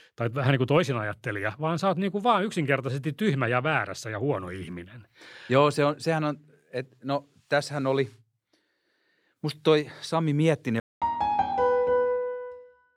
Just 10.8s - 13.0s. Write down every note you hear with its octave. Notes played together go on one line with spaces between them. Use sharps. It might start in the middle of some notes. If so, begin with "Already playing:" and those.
A#5
G#5
G5
B4
B4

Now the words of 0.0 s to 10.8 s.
tai vähän niin kuin toisinajattelija, vaan sä oot niin kuin vaan yksinkertaisesti tyhmä ja väärässä ja huono ihminen. Joo, se on, sehän on, että no tässähän oli– Musta toi Sami Miettinen,